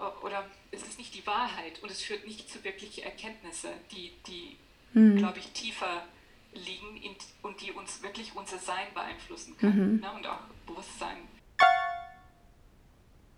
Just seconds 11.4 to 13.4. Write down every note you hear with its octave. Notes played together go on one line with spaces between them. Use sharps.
F5 F#5 C#6 A6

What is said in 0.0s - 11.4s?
oder es ist nicht die Wahrheit und es führt nicht zu wirklichen Erkenntnissen, die, die mhm. glaube ich, tiefer liegen in, und die uns wirklich unser Sein beeinflussen können mhm. ne? und auch Bewusstsein,